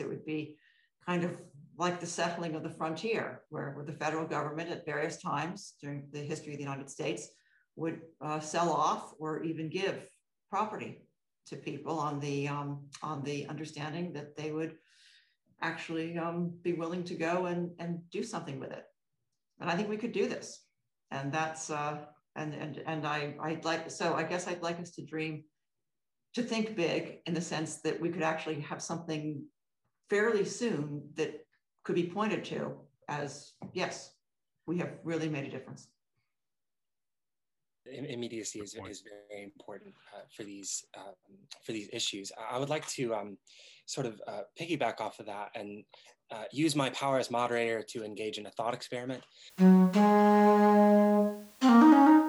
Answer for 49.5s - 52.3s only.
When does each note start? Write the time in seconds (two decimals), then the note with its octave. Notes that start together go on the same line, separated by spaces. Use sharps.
49.58 F#3
49.94 G#3
51.62 C4
51.69 A#3
51.81 D#4
51.92 C#4
52.06 D#4